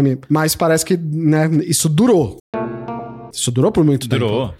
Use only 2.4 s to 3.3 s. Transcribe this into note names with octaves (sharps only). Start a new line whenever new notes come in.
C2 A#2 A3
A#3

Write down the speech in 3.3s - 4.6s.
Isso durou por muito Durou, tempo.